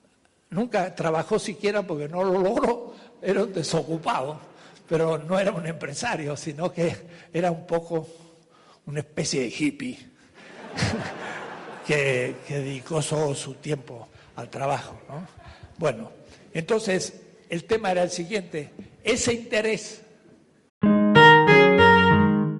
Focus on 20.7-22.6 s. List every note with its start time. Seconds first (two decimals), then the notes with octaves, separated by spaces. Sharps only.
20.83 G#3 D#4
21.15 D#3 A#4
21.47 F#3 C#4 G#4
21.78 F#2 A#4
22.11 D#3 G#3